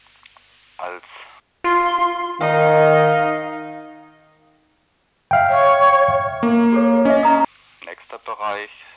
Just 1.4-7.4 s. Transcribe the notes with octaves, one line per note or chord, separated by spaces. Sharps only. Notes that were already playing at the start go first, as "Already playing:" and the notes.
F4 C6
D#3 D#4 F5
E5 F5 G5
C#5
A#3
G4 A4 C#5
C#4 D#5 E5
D#5 A#5 D#6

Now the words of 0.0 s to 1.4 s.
als